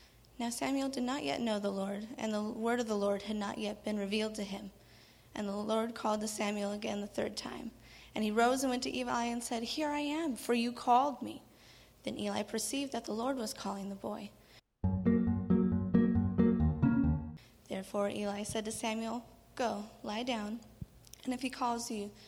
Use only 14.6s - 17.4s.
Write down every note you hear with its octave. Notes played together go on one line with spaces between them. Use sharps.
F#2
F#3 A#3
F#2
F#3 A#3
F#2
F#3 A#3
F#2
F#3 A#3
D#2
C#3 A#3 C#4
D#2